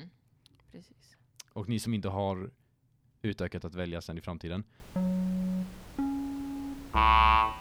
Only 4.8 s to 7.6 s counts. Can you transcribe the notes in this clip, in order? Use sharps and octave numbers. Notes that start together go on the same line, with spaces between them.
F#3
C#4
C2 A2